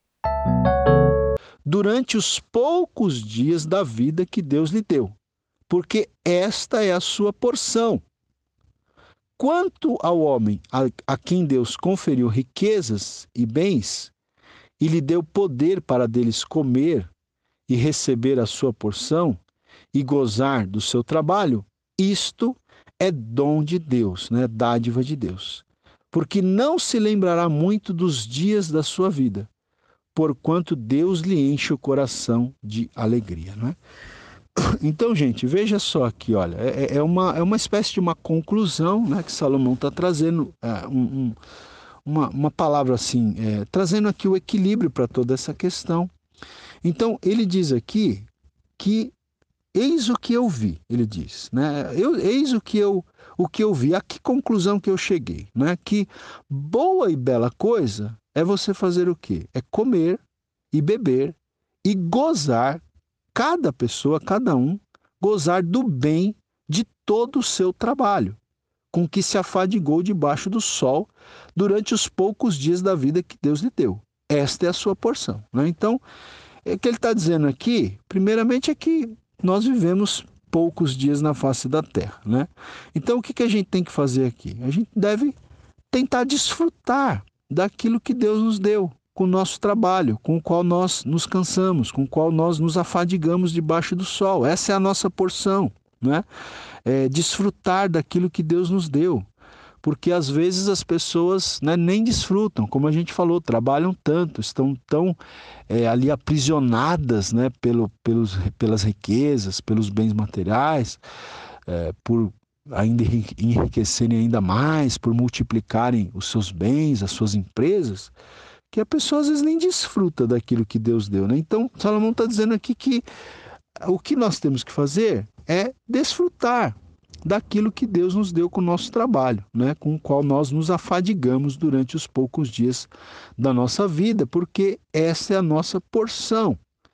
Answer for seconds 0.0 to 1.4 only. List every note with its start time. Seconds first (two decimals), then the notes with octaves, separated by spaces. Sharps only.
0.24 C#2 E5 A5
0.45 B2 F#3 B3
0.65 C#2 C#5 F#5
0.86 C#3 E3 B3 A4 C#5
1.06 C#2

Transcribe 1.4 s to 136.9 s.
durante os poucos dias da vida que Deus lhe deu, porque esta é a sua porção. Quanto ao homem a, a quem Deus conferiu riquezas e bens, e lhe deu poder para deles comer e receber a sua porção e gozar do seu trabalho, isto é dom de Deus, né? dádiva de Deus. Porque não se lembrará muito dos dias da sua vida, porquanto Deus lhe enche o coração de alegria. Não é? Então, gente, veja só aqui, olha, é, é, é, uma, é uma espécie de uma conclusão né, que Salomão está trazendo, é, um, um, uma, uma palavra assim, é, trazendo aqui o equilíbrio para toda essa questão. Então, ele diz aqui que eis o que eu vi, ele diz, né? Eu, eis o que eu o que eu vi, a que conclusão que eu cheguei, né? Que boa e bela coisa é você fazer o quê? É comer e beber e gozar, cada pessoa, cada um, gozar do bem de todo o seu trabalho, com que se afadigou debaixo do sol durante os poucos dias da vida que Deus lhe deu. Esta é a sua porção. Né? Então, o que ele está dizendo aqui, primeiramente, é que nós vivemos poucos dias na face da terra. Né? Então, o que, que a gente tem que fazer aqui? A gente deve tentar desfrutar daquilo que Deus nos deu, com o nosso trabalho, com o qual nós nos cansamos, com o qual nós nos afadigamos debaixo do sol. Essa é a nossa porção, né? É desfrutar daquilo que Deus nos deu. Porque às vezes as pessoas né, nem desfrutam, como a gente falou, trabalham tanto, estão tão é, ali aprisionadas né, pelo, pelos, pelas riquezas, pelos bens materiais, é, por ainda enriquecerem ainda mais, por multiplicarem os seus bens, as suas empresas, que a pessoa às vezes nem desfruta daquilo que Deus deu. Né? Então, Salomão está dizendo aqui que o que nós temos que fazer é desfrutar daquilo que Deus nos deu com o nosso trabalho, né? com o qual nós nos afadigamos durante os poucos dias da nossa vida, porque essa é a nossa porção.